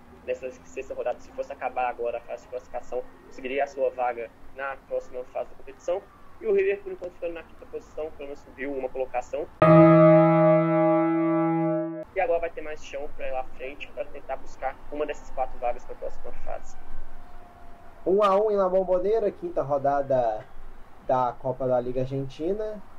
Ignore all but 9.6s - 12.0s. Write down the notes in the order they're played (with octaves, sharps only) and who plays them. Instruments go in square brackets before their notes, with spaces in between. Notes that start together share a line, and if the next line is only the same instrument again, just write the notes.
[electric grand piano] E3 [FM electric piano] D#5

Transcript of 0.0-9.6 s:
nessa sexta rodada, se fosse acabar agora a fase de classificação, conseguiria a sua vaga na próxima fase da competição. E o River, por enquanto, ficando na quinta posição, pelo menos subiu uma colocação.